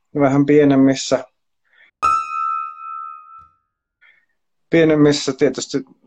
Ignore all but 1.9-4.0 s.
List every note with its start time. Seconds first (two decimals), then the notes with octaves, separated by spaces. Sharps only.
2.03 D#6 E6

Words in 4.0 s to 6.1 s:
pienemmissä tietysti